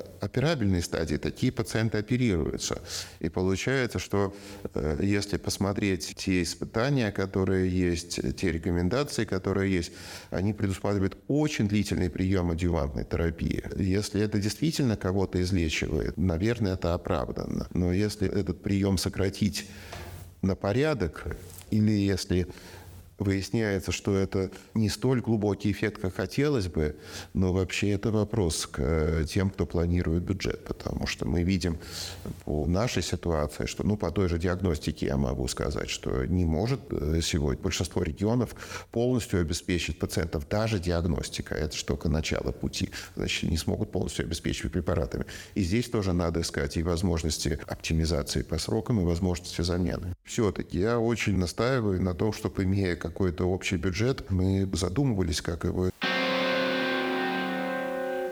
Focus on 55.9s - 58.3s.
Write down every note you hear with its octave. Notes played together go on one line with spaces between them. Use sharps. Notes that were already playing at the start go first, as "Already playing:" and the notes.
F#3 C4